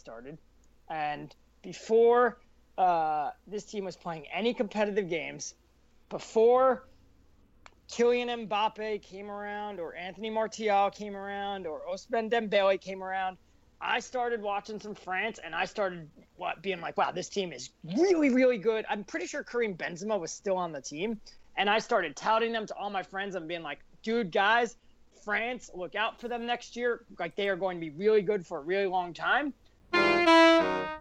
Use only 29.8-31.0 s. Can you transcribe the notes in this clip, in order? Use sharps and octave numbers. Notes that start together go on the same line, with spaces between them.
G#2 E3 G3 F4
E4
F#2 D#3 F#3 D#4